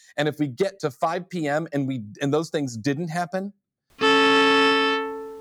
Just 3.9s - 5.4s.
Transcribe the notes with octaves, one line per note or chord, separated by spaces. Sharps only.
C#4 A4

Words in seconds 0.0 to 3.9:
And if we get to 5 p.m. and we and those things didn't happen,